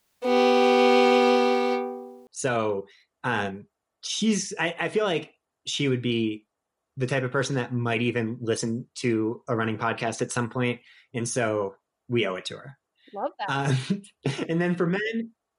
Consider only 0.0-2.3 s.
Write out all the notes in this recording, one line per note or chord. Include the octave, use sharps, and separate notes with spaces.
B3 G4